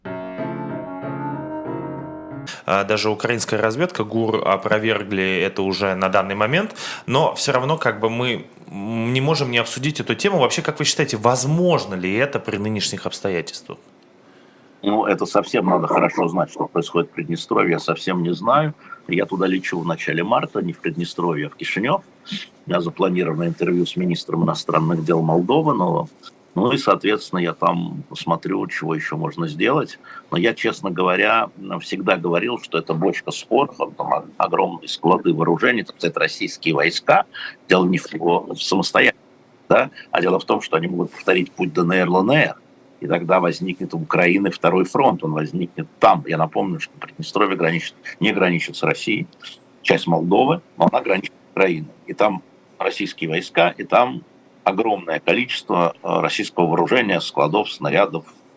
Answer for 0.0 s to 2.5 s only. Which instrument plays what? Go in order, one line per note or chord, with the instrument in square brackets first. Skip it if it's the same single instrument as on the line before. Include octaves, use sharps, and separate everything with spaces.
[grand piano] F#2 [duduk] F#3
[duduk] A#3
[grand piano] C#3 F3 A3 [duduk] E4
[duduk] D4
[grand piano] F#2 [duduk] D#4
[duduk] C#4
[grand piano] C#3 F3 A3 [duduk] C#4
[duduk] D4
[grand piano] F1 [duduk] D#4
[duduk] D#4
[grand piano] F2 C#3 F#3 A#3 [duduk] E4
[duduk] D#4
[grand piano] F1 [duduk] D#4
[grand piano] C#3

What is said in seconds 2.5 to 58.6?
Э, даже украинская разведка ГУР опровергли это уже на данный момент, но все равно как бы мы не можем не обсудить эту тему. Вообще, как вы считаете, возможно ли это при нынешних обстоятельствах? Ну, это совсем надо хорошо знать, что происходит в Приднестровье, я совсем не знаю. Я туда лечу в начале марта, не в Приднестровье, а в Кишинев. У меня запланировано интервью с министром иностранных дел Молдовы, но ну и, соответственно, я там посмотрю, чего еще можно сделать. Но я, честно говоря, всегда говорил, что это бочка с порохом, там огромные склады вооружений, это российские войска. Дело не в, в самостоятельности, да? а дело в том, что они могут повторить путь ДНР-ЛНР. И тогда возникнет у Украины второй фронт, он возникнет там. Я напомню, что Приднестровье граничит, не граничит с Россией, часть Молдовы, но она граничит с Украиной. И там российские войска, и там огромное количество э, российского вооружения, складов, снарядов,